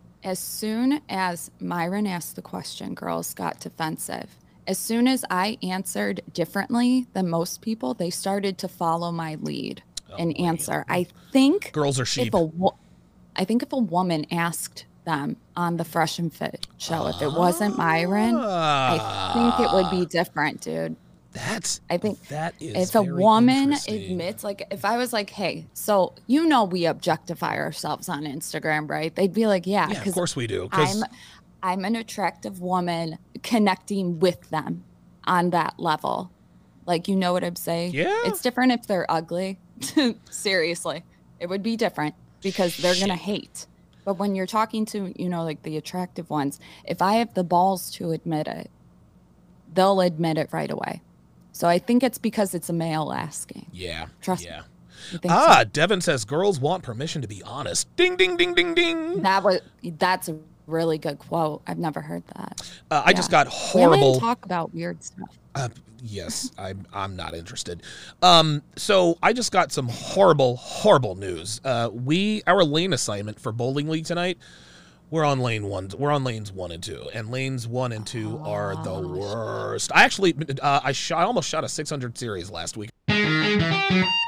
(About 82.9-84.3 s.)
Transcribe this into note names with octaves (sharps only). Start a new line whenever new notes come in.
G#3
D#3
G#3
E3
G4
F#3
A#5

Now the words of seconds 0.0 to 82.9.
as soon as Myron asked the question, girls got defensive. As soon as I answered differently than most people, they started to follow my lead oh, and answer. I think Girls are sheep. if a I think if a woman asked them on the Fresh and Fit show, if it wasn't Myron, I think it would be ah. different, dude. That's I think that is if a woman admits, like, if I was like, hey, so you know, we objectify ourselves on Instagram, right? They'd be like, yeah, Yeah, of course we do. I'm, I'm an attractive woman connecting with them on that level. Like, you know what I'm saying? Yeah. It's different if they're ugly. Seriously, it would be different because they're gonna hate. But when you're talking to, you know, like the attractive ones, if I have the balls to admit it, they'll admit it right away. So I think it's because it's a male asking. yeah, Trust me. yeah. I think so. Ah, Devin says girls want permission to be honest. Ding, ding, ding, ding, ding. That was that's a really good quote. I've never heard that. Uh, I just got horrible. Talk about weird stuff. Uh, yes, I'm. I'm not interested. Um, so I just got some horrible, horrible news. Uh, we our lane assignment for bowling league tonight We're on lane one. We're on lanes one and two, and lanes one and two are the worst. I actually, uh, I shot. I almost shot a 600 series last week.